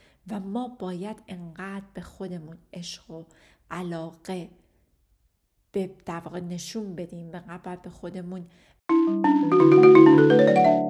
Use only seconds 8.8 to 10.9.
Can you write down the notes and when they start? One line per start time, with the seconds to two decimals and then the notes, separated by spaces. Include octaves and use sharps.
8.89 D4 E4
9.07 G3
9.24 C#4 D4
9.43 E3
9.52 F#4
9.60 D3 E4
9.72 F#4
9.78 A3
9.83 F#4
9.95 D3 E4
10.06 D4
10.12 D3
10.18 A4
10.30 A3 B4
10.39 C#5
10.47 F#3 D5
10.56 F#5
10.64 D4 E5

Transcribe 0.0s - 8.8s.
و ما باید انقدر به خودمون عشق و علاقه به در واقع نشون بدیم انقدر باید به خودمون